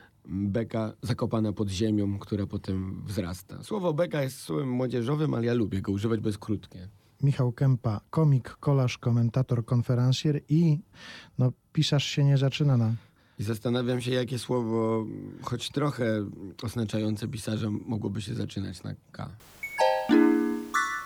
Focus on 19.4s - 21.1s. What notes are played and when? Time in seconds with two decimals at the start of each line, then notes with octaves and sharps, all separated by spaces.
19.63 C#7
19.78 C5 D#5 G5 A5 A#5 G#6
20.09 A#3 D4 E4 G#4
20.74 C#6 D6 E6 F#6 A6 B6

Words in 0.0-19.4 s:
beka zakopana pod ziemią, która potem wzrasta. Słowo beka jest słowem młodzieżowym, ale ja lubię go używać, bo jest krótkie. Michał Kępa, komik, kolarz, komentator, konferencjer i no, pisarz się nie zaczyna na I zastanawiam się, jakie słowo, choć trochę oznaczające pisarza, mogłoby się zaczynać na K.